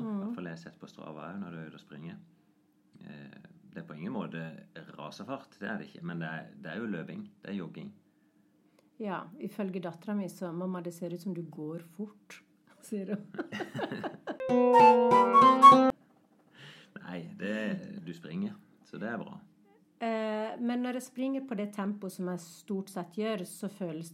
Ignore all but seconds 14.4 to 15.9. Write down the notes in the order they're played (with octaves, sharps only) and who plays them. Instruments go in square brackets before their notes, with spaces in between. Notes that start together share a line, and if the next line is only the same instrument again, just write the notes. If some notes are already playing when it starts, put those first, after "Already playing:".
Already playing: [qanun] C5
B3
[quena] A#5
[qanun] A#3 [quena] A5
[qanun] G3 [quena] B5
[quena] C#6
[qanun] C4 [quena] C6
[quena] C#6
[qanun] C4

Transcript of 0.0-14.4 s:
I hvert fall jeg har sett på Strava òg når du er ute og springer. Eh, Det er på ingen måte raserfart, det er det ikke. Men det er, det er jo løping. Det er jogging. Ja, ifølge dattera mi så Mamma, det ser ut som du går fort, sier hun.